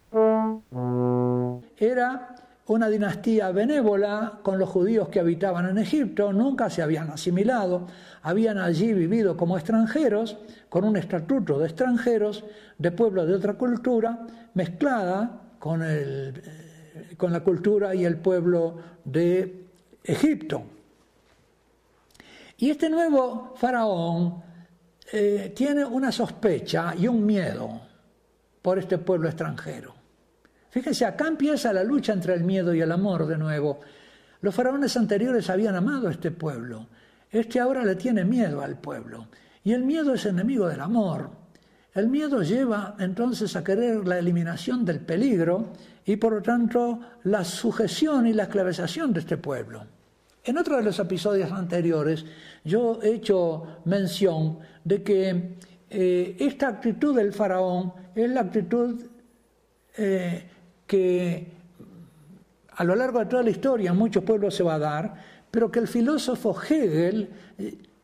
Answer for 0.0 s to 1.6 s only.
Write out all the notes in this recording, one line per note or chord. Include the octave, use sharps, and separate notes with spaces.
A3
B2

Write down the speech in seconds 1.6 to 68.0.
era una dinastía benévola con los judíos que habitaban en Egipto, nunca se habían asimilado, habían allí vivido como extranjeros, con un estatuto de extranjeros, de pueblos de otra cultura, mezclada con el con la cultura y el pueblo de Egipto. Y este nuevo faraón eh, tiene una sospecha y un miedo por este pueblo extranjero. Fíjense, acá empieza la lucha entre el miedo y el amor de nuevo. Los faraones anteriores habían amado a este pueblo. Este ahora le tiene miedo al pueblo. Y el miedo es enemigo del amor. El miedo lleva entonces a querer la eliminación del peligro y por lo tanto la sujeción y la esclavización de este pueblo. En otro de los episodios anteriores yo he hecho mención de que eh, esta actitud del faraón es la actitud eh, que a lo largo de toda la historia en muchos pueblos se va a dar, pero que el filósofo Hegel eh,